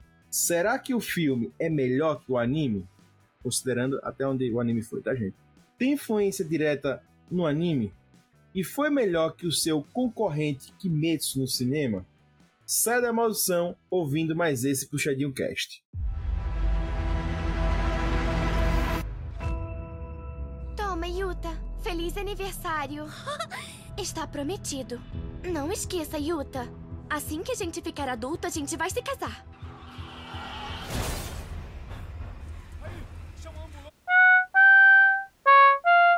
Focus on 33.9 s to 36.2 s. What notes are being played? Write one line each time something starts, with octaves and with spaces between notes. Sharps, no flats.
F#5
G5
C#5
F5